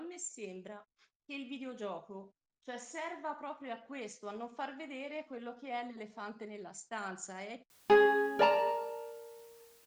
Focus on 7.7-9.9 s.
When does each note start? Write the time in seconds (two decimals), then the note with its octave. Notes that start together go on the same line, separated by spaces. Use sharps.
7.90 C#4 G#4
8.39 A#4 D5 A5 A#5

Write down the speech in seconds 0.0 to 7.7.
A me sembra che il videogioco cioè serva proprio a questo, a non far vedere quello che è l'elefante nella stanza e